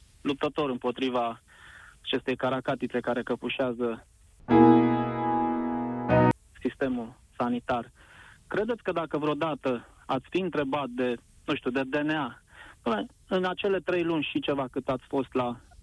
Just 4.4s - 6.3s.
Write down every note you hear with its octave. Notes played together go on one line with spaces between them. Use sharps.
B2 A#3 E4 G#4
B2 F#3 B3 D#4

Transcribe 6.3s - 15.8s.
sistemul sanitar. Credeți că dacă vreodată ați fi întrebat de, nu știu, de DNA, bă, în acele trei luni și ceva cât ați fost la,